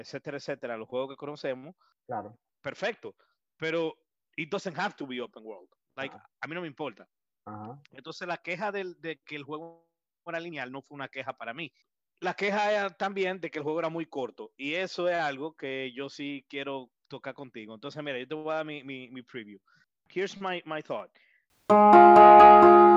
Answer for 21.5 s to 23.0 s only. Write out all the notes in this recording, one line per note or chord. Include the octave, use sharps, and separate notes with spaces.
G#3
F4
G#3
G#4
F4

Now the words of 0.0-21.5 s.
etcétera, etcétera, los juegos que conocemos, claro. perfecto, pero it doesn't have to be open world. Like, Ah. a mí no me importa. Ajá, Entonces, la queja del- de que el juego era lineal no fue una queja para mí. La queja era también de que el juego era muy corto, y eso es algo que yo sí quiero tocar contigo. Entonces, mira, yo te voy a dar mi, mi, mi preview. Here's my, my thought.